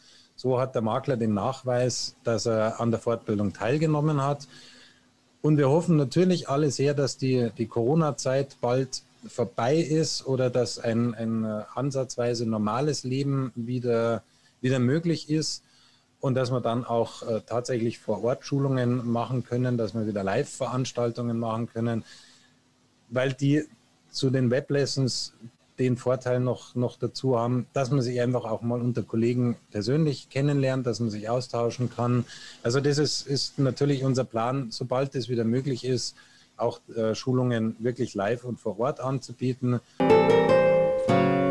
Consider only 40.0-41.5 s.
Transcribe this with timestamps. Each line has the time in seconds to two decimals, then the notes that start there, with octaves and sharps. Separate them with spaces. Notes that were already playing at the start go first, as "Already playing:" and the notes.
Already playing: E3 G3 C4
40.10 A4
40.30 A#4
40.49 C5
41.08 C#3 F#3 B3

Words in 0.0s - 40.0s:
so hat der Makler den Nachweis, dass er an der Fortbildung teilgenommen hat. Und wir hoffen natürlich alle sehr, dass die, die Corona-Zeit bald vorbei ist oder dass ein, ein äh, ansatzweise normales Leben wieder, wieder möglich ist und dass wir dann auch äh, tatsächlich vor Ort Schulungen machen können, dass wir wieder Live-Veranstaltungen machen können, weil die zu den Weblessons den Vorteil noch, noch dazu haben, dass man sich einfach auch mal unter Kollegen persönlich kennenlernt, dass man sich austauschen kann. Also das ist, ist natürlich unser Plan, sobald es wieder möglich ist, auch äh, Schulungen wirklich live und vor Ort anzubieten,